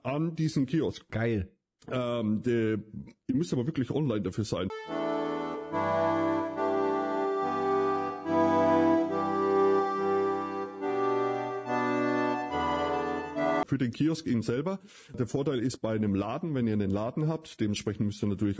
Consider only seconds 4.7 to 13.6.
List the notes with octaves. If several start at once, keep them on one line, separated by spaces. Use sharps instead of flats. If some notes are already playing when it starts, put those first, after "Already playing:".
Already playing: A4
E2 E3 A3 D4
G2 E3 A3 D4 E4
G2 E3 A3 D4 G4
G2 E3 B3
G2 E3 B3 E4
G2 E3 G3 G4
G2 E3 G3
B2 B3 D4 G4
B2 B3 D4 A5
E2 D3 B3 D4 B5
A5
E2 D3 B3 D4 E5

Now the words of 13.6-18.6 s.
Für den Kiosk ihn selber. Der Vorteil ist bei einem Laden, wenn ihr einen Laden habt, dementsprechend müsst ihr natürlich